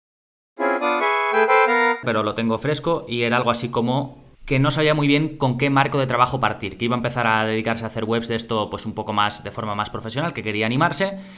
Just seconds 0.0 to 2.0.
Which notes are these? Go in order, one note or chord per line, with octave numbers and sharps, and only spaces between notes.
C4 C#4 E4 F4 G#4
B3 D4 F4 D5 D#6
G#4 B4 E5 C#6
A3 G#4 B4 G5 E6
A4 B4 C5 G5
B3 A#4 F5 A#5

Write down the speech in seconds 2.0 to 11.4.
pero lo tengo fresco, y era algo así como que no sabía muy bien con qué marco de trabajo partir, que iba a empezar a dedicarse a hacer webs de esto pues un poco más de forma más profesional, que quería animarse,